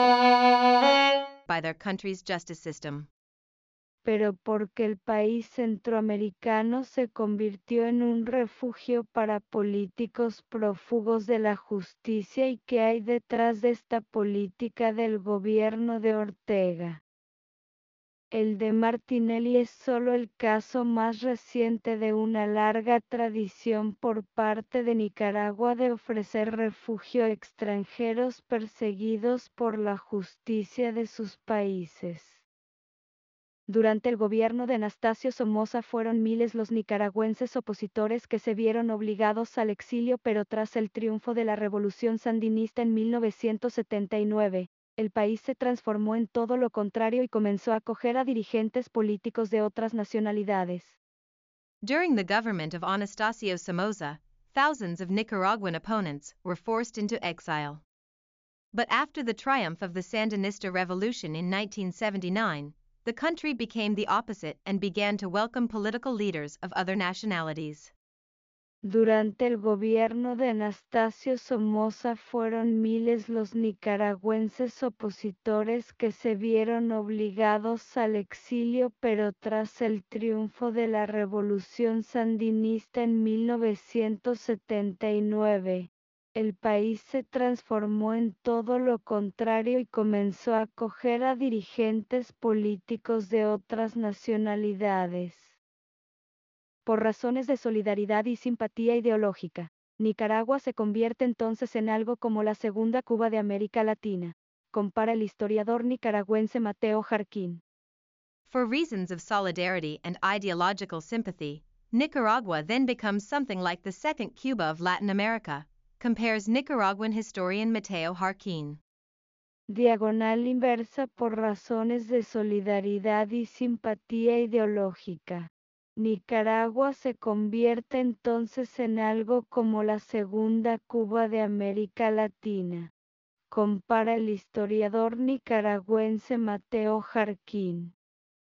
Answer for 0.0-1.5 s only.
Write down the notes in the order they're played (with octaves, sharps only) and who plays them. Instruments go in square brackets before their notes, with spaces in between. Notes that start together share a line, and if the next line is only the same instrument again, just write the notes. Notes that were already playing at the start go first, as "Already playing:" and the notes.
Already playing: [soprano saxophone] B3
C#4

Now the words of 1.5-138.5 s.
by their country's justice system. Pero porque el país centroamericano se convirtió en un refugio para políticos prófugos de la justicia y qué hay detrás de esta política del gobierno de Ortega. El de Martinelli es solo el caso más reciente de una larga tradición por parte de Nicaragua de ofrecer refugio a extranjeros perseguidos por la justicia de sus países. Durante el gobierno de Anastasio Somoza fueron miles los nicaragüenses opositores que se vieron obligados al exilio, pero tras el triunfo de la revolución sandinista en 1979, el país se transformó en todo lo contrario y comenzó a acoger a dirigentes políticos de otras nacionalidades. During the government of Anastasio Somoza, thousands of Nicaraguan opponents were forced into exile. But after the triumph of the Sandinista revolution in 1979, the country became the opposite and began to welcome political leaders of other nationalities. Durante el gobierno de Anastasio Somoza fueron miles los nicaragüenses opositores que se vieron obligados al exilio, pero tras el triunfo de la revolución sandinista en 1979, el país se transformó en todo lo contrario y comenzó a acoger a dirigentes políticos de otras nacionalidades. Por razones de solidaridad y simpatía ideológica, Nicaragua se convierte entonces en algo como la segunda Cuba de América Latina, compara el historiador nicaragüense Mateo Jarquín. For reasons of solidarity and ideological sympathy, Nicaragua then becomes something like the second Cuba of Latin America compares Nicaraguan historian Mateo Jarquín. Diagonal inversa por razones de solidaridad y simpatía ideológica. Nicaragua se convierte entonces en algo como la segunda Cuba de América Latina. Compara el historiador nicaragüense Mateo Jarquín.